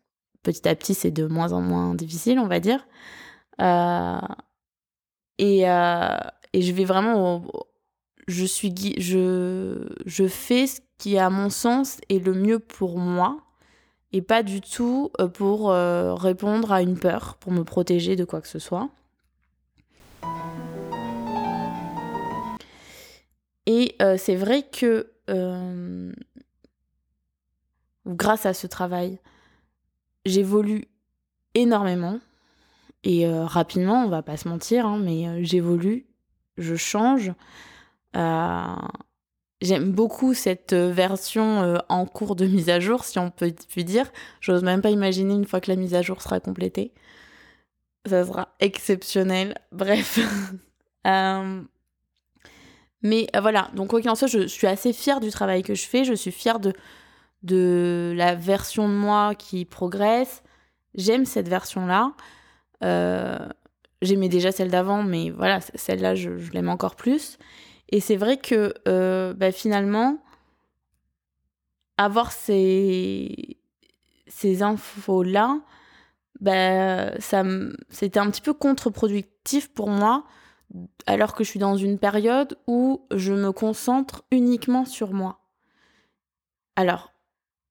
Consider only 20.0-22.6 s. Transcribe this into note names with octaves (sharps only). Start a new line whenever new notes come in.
E3 B5
E3
B3
G3
A#2 A#5
A#2
G#3 A5
G#5
F3 G5
A5
D4
E3
A#3 A#5
G3 A#5
A#5
A2 B5